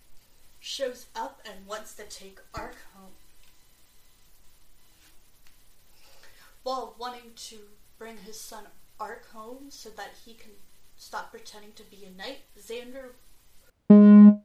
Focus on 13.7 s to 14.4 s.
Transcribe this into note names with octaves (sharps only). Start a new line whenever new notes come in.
G#3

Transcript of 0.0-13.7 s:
shows up and wants to take Arc home. While wanting to bring his son Arc home so that he can stop pretending to be a knight, Xander